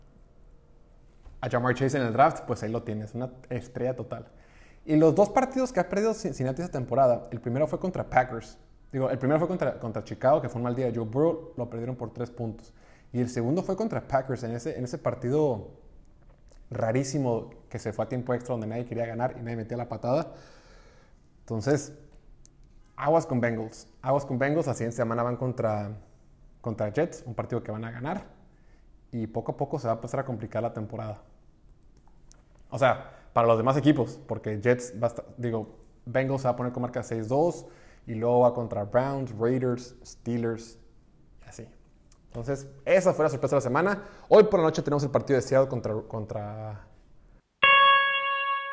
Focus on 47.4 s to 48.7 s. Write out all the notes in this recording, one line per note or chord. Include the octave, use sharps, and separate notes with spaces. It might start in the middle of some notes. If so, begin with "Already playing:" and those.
C#5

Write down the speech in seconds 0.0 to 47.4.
a Jamar Chase en el draft, pues ahí lo tienes, una estrella total. Y los dos partidos que ha perdido Cincinnati esta temporada, el primero fue contra Packers. Digo, el primero fue contra, contra Chicago, que fue un mal día Joe Burrow, lo perdieron por tres puntos. Y el segundo fue contra Packers, en ese, en ese partido rarísimo que se fue a tiempo extra donde nadie quería ganar y nadie metía la patada. Entonces, aguas con Bengals. Aguas con Bengals, así en semana van contra, contra Jets, un partido que van a ganar. Y poco a poco se va a empezar a complicar la temporada. O sea, para los demás equipos, porque Jets, va a digo, Bengals va a poner con marca 6-2 y luego va contra Browns, Raiders, Steelers así. Entonces, esa fue la sorpresa de la semana. Hoy por la noche tenemos el partido de Seattle contra, contra,